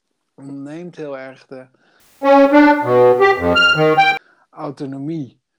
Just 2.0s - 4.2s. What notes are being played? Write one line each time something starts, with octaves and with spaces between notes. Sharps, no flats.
C#4
D4
B2
G4
F2
F6
D#3
G5